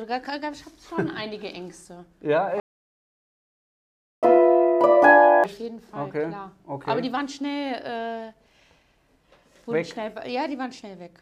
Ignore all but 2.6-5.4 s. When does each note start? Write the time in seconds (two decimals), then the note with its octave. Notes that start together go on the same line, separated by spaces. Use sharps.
4.23 F4 B4 D#5 E5
4.81 D5 B5
5.02 D4 G5 G#5